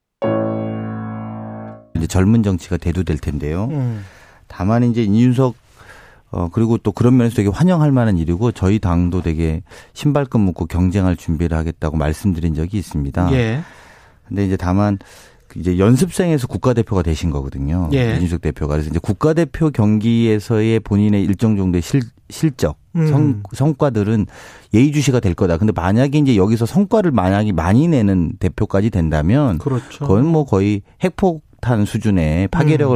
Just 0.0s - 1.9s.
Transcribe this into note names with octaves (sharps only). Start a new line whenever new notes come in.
A1 A2 C#5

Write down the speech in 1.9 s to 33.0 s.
이제 젊은 정치가 대두될 텐데요. 음. 다만 이제 이준석 어 그리고 또 그런 면에서 되게 환영할 만한 일이고 저희 당도 되게 신발끈 묶고 경쟁할 준비를 하겠다고 말씀드린 적이 있습니다. 예. 근데 이제 다만 이제 연습생에서 국가대표가 되신 거거든요. 예. 이준석 대표가 그래서 이제 국가대표 경기에서의 본인의 일정 정도의 실 실적 음. 성, 성과들은 예의주시가 될 거다. 근데 만약에 이제 여기서 성과를 만약에 많이 내는 대표까지 된다면 그렇죠. 그건 뭐 거의 핵폭 탄 수준의 파괴력을